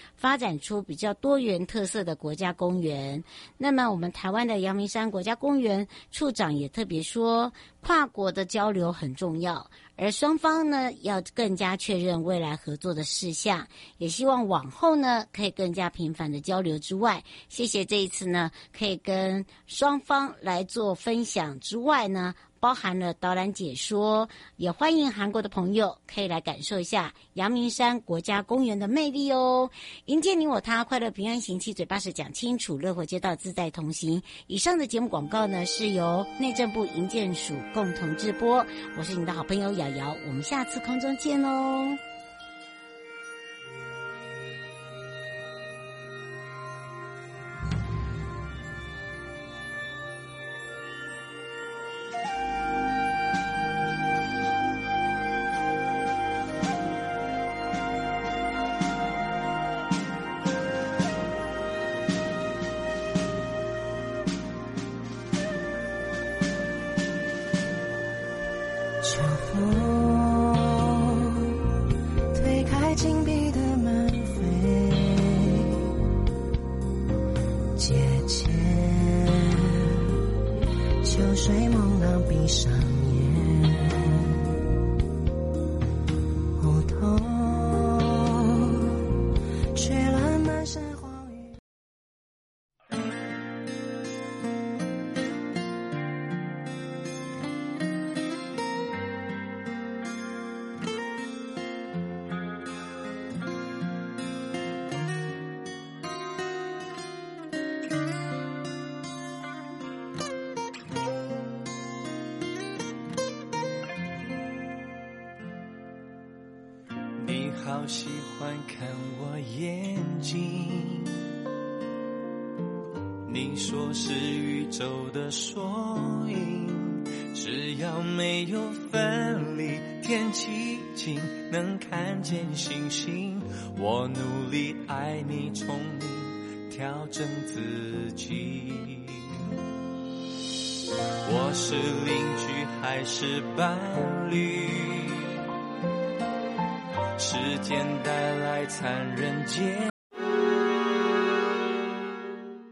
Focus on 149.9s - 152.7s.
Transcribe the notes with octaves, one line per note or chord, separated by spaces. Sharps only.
G3 A#3 F#4 G#4